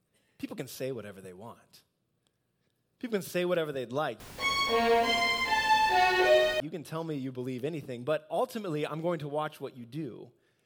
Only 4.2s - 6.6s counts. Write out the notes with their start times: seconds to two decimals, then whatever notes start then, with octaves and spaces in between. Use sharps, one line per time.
4.40 C#6
4.72 A#3
5.06 C6
5.49 A5
5.94 F#4
6.24 D#5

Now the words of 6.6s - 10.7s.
You can tell me you believe anything, but ultimately, I'm going to watch what you do